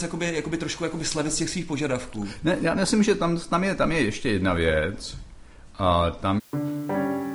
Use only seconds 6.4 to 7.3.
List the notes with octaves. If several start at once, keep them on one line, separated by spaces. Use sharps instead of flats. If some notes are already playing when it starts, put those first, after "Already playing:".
D3
G3
C#4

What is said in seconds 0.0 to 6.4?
jakoby, jakoby trošku jakoby slevit z těch svých požadavků? Ne, já myslím, že tam, tam, je, tam je ještě jedna věc. A tam